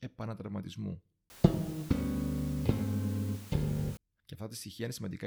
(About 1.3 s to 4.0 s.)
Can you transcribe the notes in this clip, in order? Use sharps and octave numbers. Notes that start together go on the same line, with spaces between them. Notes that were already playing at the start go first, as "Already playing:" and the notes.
D#3
D2 G3 B3 C#4
G2 G#3 A3 C4
D1 G1 D2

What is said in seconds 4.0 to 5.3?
Και αυτά τα στοιχεία είναι σημαντικά